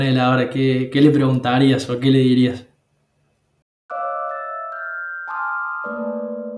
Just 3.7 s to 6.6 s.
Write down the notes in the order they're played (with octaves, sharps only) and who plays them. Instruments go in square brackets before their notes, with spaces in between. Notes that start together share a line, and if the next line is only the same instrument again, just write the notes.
[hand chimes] C#5 D#5 F5 D6 E6 F#6
E5 E6 A6
F6 G6
G#5 A5 C6 D6 D#6 F6
A3 A#3 B4 D5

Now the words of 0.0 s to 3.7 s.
él ahora, ¿qué, qué le preguntarías o qué le dirías?